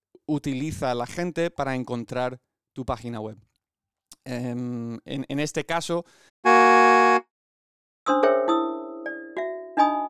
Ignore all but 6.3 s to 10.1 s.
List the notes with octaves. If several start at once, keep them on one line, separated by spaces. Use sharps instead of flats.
A#3 F#4 G#5
C#4 D4 C5 C6 D#6 E6
G#4 A#4 C5 C#5 E5 G5
E4 D#6 E6
D5
F#4 E5
D4 D#4 D#5 G#5 B5 D#6